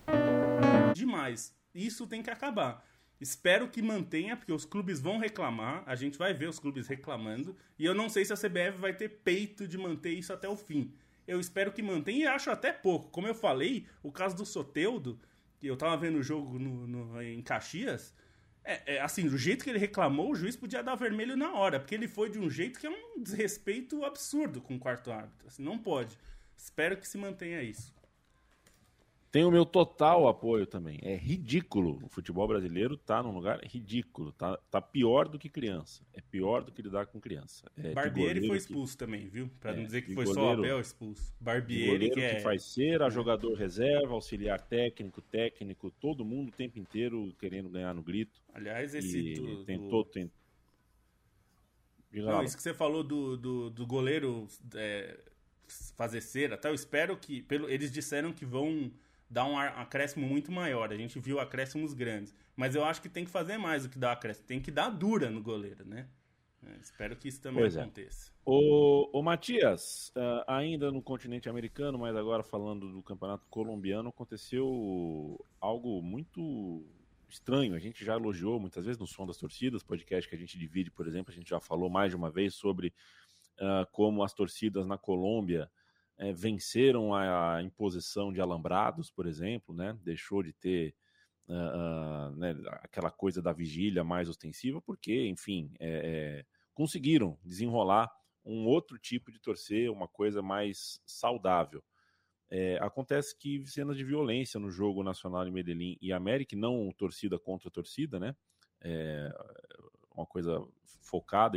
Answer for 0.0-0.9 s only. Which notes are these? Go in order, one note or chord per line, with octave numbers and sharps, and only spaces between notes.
D#4
B2 D4
B3
B3
B2 C#4
A2 D4